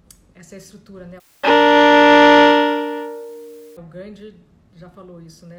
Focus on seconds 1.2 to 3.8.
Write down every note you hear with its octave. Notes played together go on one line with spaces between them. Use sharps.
D4 A#4